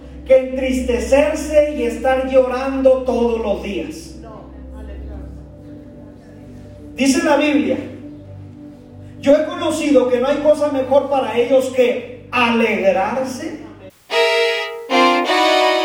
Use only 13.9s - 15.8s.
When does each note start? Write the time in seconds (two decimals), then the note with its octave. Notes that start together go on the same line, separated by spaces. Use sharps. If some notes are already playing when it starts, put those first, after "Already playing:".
14.11 G#4 A#4 E5
14.90 C4 D4 F4 A#4 C5
15.25 D#4 E4 F#4 D5 D#5 F#5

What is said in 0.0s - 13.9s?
que entristecerse y estar llorando todos los días. Dice la Biblia, yo he conocido que no hay cosa mejor para ellos que alegrarse,